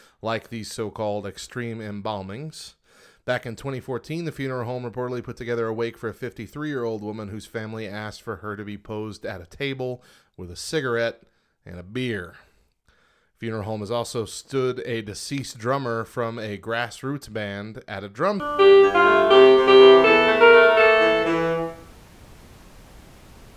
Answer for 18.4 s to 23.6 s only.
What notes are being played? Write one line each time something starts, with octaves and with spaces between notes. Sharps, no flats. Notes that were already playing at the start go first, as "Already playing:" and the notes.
Already playing: D4
G2 G4
G2
F4
A3
C3 G4
C3
G4
E3
E2 A4
A3
A#4
A3
A#3 A4
E3
E3